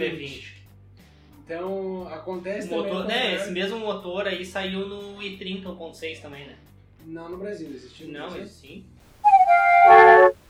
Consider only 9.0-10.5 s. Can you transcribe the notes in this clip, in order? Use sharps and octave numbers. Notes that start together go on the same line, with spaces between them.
G#5
G5
F#5
F5 G5
F#4 A4 C#5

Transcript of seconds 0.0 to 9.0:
HB20. Então acontece também. motor, ao né, esse mesmo motor aí saiu no i30 1.6 também, né? Não no Brasil, existiu Não, sim.